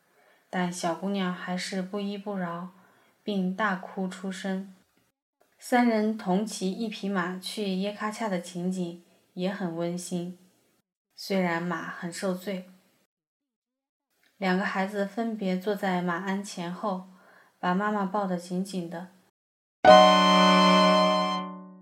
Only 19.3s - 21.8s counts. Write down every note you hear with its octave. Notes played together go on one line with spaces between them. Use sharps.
F#3 D4 D#5 F#5 C6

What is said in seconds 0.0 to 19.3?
但小姑娘还是不依不饶，并大哭出声。三人同骑一匹马去耶喀恰的情景也很温馨。虽然马很受罪。两个孩子分别坐在马鞍前后，把妈妈抱得紧紧的，